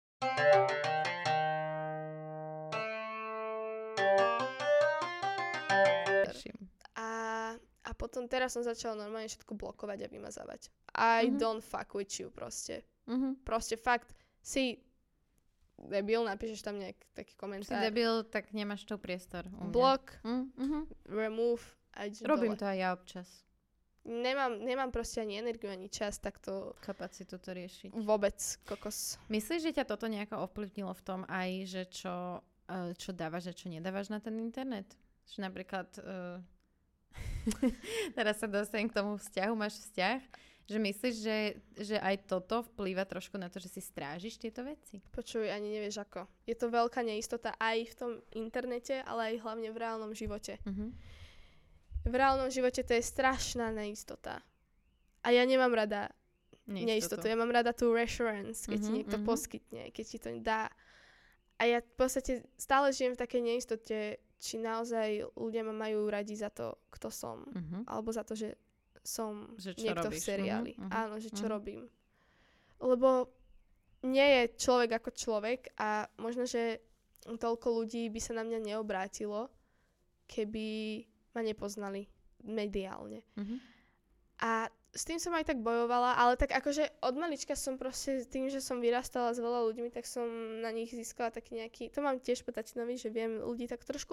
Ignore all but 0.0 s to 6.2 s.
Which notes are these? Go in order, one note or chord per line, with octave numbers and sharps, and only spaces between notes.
C4
D3
C3
D3
D#3
F3
D#3
A3
G3
A#3
C4
D4
D#4
F4
G4
F4
D#4
G3
F3
G3